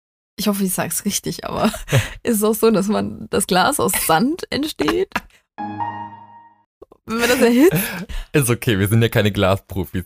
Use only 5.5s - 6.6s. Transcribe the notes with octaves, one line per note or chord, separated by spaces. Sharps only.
G#2 G#5
A#5